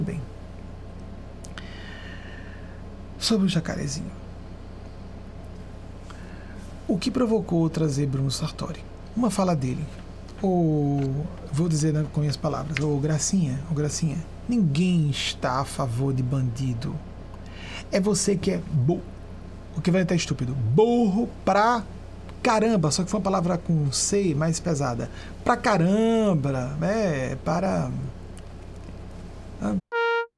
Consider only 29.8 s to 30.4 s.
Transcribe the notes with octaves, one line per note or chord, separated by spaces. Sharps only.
A#4